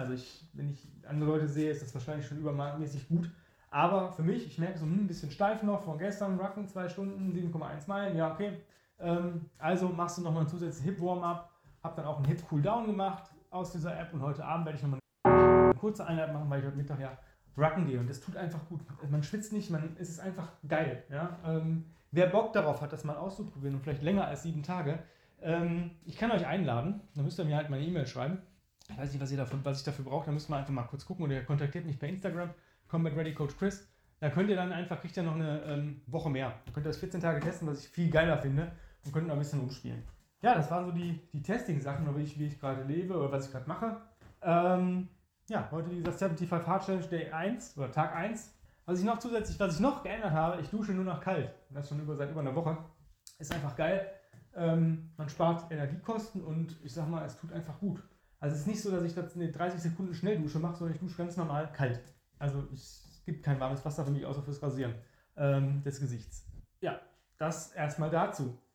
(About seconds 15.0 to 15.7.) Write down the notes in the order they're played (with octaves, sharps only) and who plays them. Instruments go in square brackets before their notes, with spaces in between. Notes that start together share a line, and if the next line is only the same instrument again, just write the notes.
[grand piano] E2 B2 F#3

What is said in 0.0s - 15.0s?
Also ich, wenn ich andere Leute sehe, ist das wahrscheinlich schon übermäßig gut. Aber für mich, ich merke so hm, ein bisschen steif noch von gestern, Rucken, zwei Stunden, 7,1 Meilen, ja, okay. Ähm, also machst du nochmal ein zusätzliches Hip-Warm-up, hab dann auch einen Hip-Cool-Down gemacht aus dieser App und heute Abend werde ich nochmal